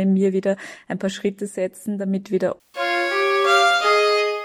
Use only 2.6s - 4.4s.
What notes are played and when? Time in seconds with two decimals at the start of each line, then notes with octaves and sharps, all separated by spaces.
2.76 F4 C#5
3.11 G4
3.46 F5
3.83 G#4 D#5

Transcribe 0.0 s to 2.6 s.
in mir wieder ein paar Schritte setzen, damit wieder